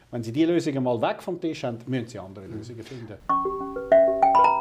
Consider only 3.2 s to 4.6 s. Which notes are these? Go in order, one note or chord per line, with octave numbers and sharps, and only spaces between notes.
C#4 C#6
G4
C#4
B4
C#4 E5
G4
C#4 G5
B4 B5
A#5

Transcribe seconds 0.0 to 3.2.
Wenn Sie die Lösungen mal weg vom Tisch haben, müssen Sie andere Lösungen finden.